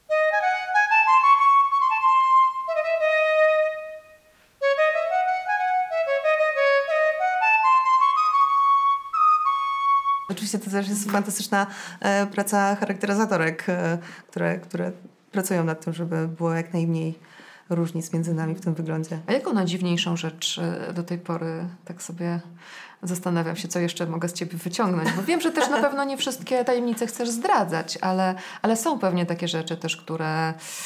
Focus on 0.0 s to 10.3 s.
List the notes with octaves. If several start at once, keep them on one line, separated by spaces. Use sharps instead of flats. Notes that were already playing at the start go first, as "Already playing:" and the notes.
D#5
G#5
F#5
G#5
A5
C6
C#6
C#6
C#6
C6
A5
C6
E5
D#5
E5
D#5
C#5
D#5
E5
F#5
F#5
G#5
F#5
E5
C#5
D#5
D#5
C#5
E5
D#5
F#5
A5
C6
C6
C#6
D#6
C#6
C#6
E6
D#6
C#6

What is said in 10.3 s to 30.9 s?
Oczywiście to też jest fantastyczna e, praca charakteryzatorek, e, które, które pracują nad tym, żeby było jak najmniej różnic między nami w tym wyglądzie. A jaką najdziwniejszą rzecz e, do tej pory tak sobie zastanawiam się, co jeszcze mogę z ciebie wyciągnąć, bo wiem, że też na pewno nie wszystkie tajemnice chcesz zdradzać, ale, ale są pewnie takie rzeczy też, które